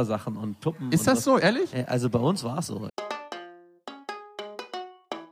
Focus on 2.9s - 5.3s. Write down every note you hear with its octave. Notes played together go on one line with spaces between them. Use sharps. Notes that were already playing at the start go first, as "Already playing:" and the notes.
G#3
D4
F3
C#4
G#4
G#3
B4
F#4
E3